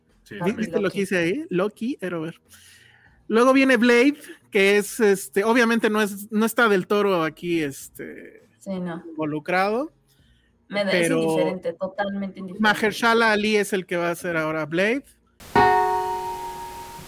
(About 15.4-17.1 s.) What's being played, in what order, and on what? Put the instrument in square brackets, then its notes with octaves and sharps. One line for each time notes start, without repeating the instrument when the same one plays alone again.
[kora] F#4 [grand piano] G#4 [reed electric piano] A#5